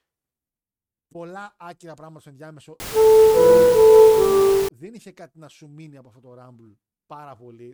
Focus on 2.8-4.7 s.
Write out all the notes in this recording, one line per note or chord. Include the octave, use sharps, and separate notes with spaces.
A4
A2 F3 A3 B4
A4
D3 A3 G4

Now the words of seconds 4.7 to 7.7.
Δεν είχε κάτι να σου μείνει από αυτό το Rumble πάρα πολύ.